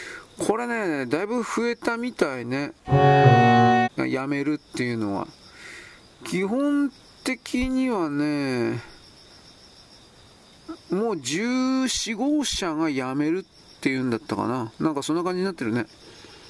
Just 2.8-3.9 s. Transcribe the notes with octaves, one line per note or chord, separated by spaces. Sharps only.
C#3 F#4
A#2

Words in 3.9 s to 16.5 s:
辞めるっていうのは。基本的にはね、もう14号車が辞めるっていうんだったかな。なんかそんな感じになってるね。